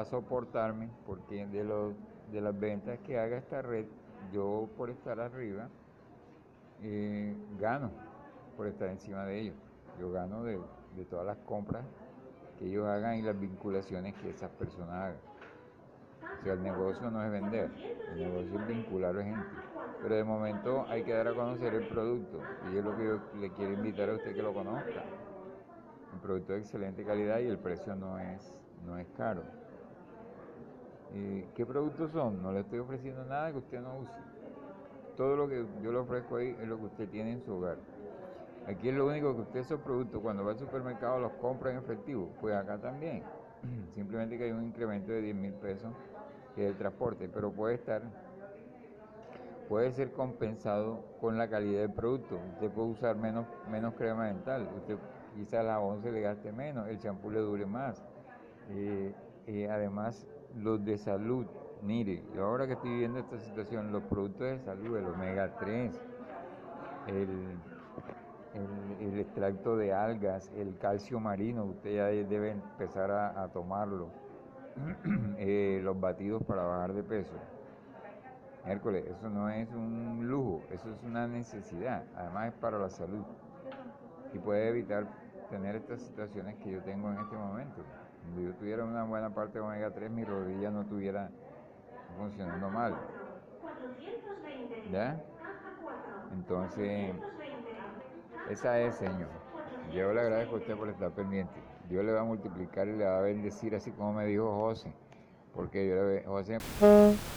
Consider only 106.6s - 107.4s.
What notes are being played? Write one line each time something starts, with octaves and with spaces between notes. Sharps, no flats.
G#3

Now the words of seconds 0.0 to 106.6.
soportarme, porque de, los, de las ventas que haga esta red, yo por estar arriba, eh, gano por estar encima de ellos. Yo gano de, todas las compras que ellos hagan y las vinculaciones que esas personas hagan. O sea, el negocio no es vender, el negocio es vincular a gente. Pero de momento hay que dar a conocer el producto y es lo que yo le quiero invitar a usted que lo conozca. Un producto de excelente calidad y el precio no es, no es caro. ¿Qué productos son? No le estoy ofreciendo nada que usted no use. Todo lo que yo le ofrezco ahí es lo que usted tiene en su hogar. Aquí es lo único que usted esos productos cuando va al supermercado los compra en efectivo. Pues acá también. Simplemente que hay un incremento de 10 mil pesos que el transporte, pero puede estar, puede ser compensado con la calidad del producto. Usted puede usar menos, menos crema dental, usted quizás la 11 le gaste menos, el champú le dure más. Eh, eh, además, los de salud, mire, yo ahora que estoy viendo esta situación, los productos de salud, el omega 3, el, el, extracto de algas, el calcio marino, usted ya debe empezar a, tomarlo, eh, los batidos para bajar de peso. Hércules, eso no es un lujo, eso es una necesidad, además es para la salud y puede evitar tener estas situaciones que yo tengo en este momento. Si yo tuviera una buena parte de omega 3, mi rodilla no estuviera funcionando mal. ¿Ya? Entonces, esa es, Señor. Yo le agradezco a usted por estar pendiente. Dios le va a multiplicar y le va a bendecir, así como me dijo José. Porque yo José me